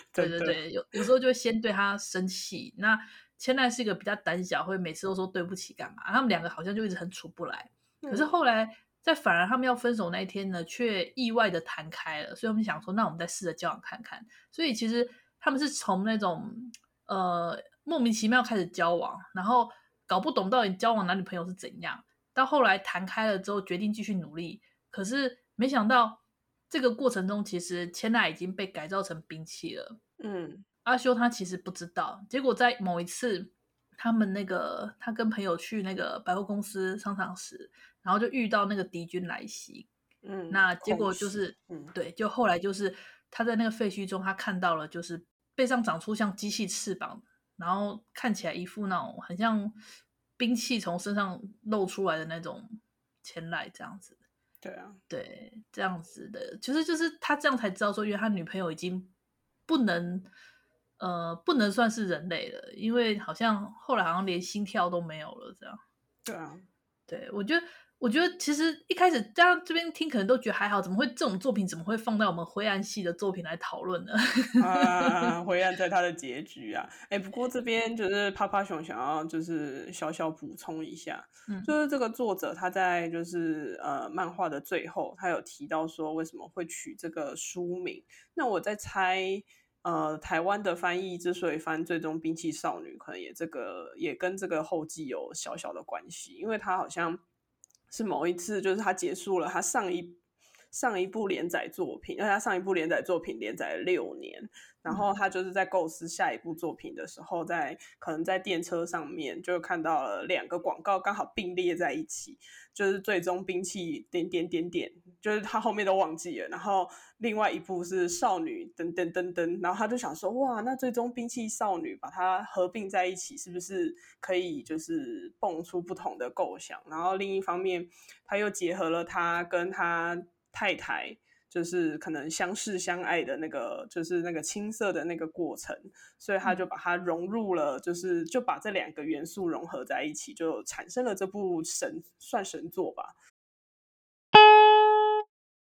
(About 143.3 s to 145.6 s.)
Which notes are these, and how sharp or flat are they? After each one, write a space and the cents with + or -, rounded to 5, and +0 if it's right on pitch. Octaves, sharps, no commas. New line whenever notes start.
G#4 +45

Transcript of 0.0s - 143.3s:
对对对，有有时候就会先对他生气。那千奈是一个比较胆小，会每次都说对不起干嘛，他们两个好像就一直很处不来。可是后来在反而他们要分手那一天呢，却意外的谈开了，所以我们想说，那我们再试着交往看看。所以其实。他们是从那种呃莫名其妙开始交往，然后搞不懂到底交往男女朋友是怎样，到后来谈开了之后决定继续努力，可是没想到这个过程中其实千奈已经被改造成兵器了。嗯，阿修他其实不知道，结果在某一次他们那个他跟朋友去那个百货公司商场时，然后就遇到那个敌军来袭。嗯，那结果就是，嗯，对，就后来就是他在那个废墟中，他看到了就是。背上长出像机器翅膀，然后看起来一副那种很像兵器从身上露出来的那种前来这样子。对啊，对，这样子的，其实就是他这样才知道说，因为他女朋友已经不能，呃，不能算是人类了，因为好像后来好像连心跳都没有了，这样。对啊，对，我觉得。我觉得其实一开始大家这边听可能都觉得还好，怎么会这种作品怎么会放到我们灰暗系的作品来讨论呢？啊，灰暗在它的结局啊！哎，不过这边就是趴趴熊想要就是小小补充一下，嗯，就是这个作者他在就是呃漫画的最后，他有提到说为什么会取这个书名。那我在猜，呃，台湾的翻译之所以翻《最终兵器少女》，可能也这个也跟这个后记有小小的关系，因为他好像。是某一次，就是他结束了他上一上一部连载作品，因为他上一部连载作品连载了六年。然后他就是在构思下一部作品的时候，在可能在电车上面就看到了两个广告刚好并列在一起，就是最终兵器点点点点，就是他后面都忘记了。然后另外一部是少女等等等等，然后他就想说，哇，那最终兵器少女把它合并在一起，是不是可以就是蹦出不同的构想？然后另一方面，他又结合了他跟他太太。就是可能相识相爱的那个，就是那个青涩的那个过程，所以他就把它融入了，就是就把这两个元素融合在一起，就产生了这部神算神作吧，